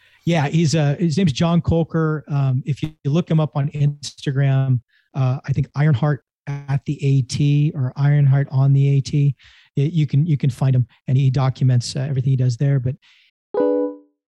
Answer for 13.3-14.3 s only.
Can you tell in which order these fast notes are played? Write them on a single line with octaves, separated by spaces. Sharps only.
G#4 B4 D4